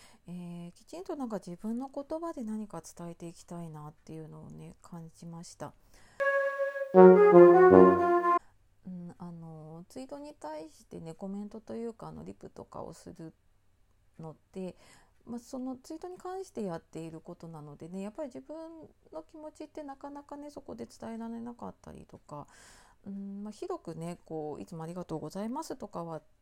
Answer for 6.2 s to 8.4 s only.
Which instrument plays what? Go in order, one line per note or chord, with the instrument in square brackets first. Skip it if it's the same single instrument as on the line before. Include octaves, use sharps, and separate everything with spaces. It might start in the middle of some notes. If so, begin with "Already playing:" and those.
Already playing: [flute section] C#5
[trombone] F#3 [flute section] A#4
[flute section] G#4
[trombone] F3 [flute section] F4
[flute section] F#4
[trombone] F#2 [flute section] F4
[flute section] F4
F4